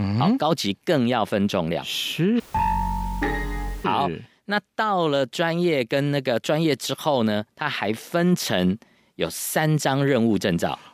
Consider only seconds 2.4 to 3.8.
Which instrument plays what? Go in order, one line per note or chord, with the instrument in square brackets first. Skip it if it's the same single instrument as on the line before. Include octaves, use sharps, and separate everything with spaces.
[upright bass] F#1 [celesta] A5 A#5
[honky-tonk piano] D3 G#4 A#6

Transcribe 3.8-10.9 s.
好那到了专业跟那个专业之后呢，它还分成有三张任务证照，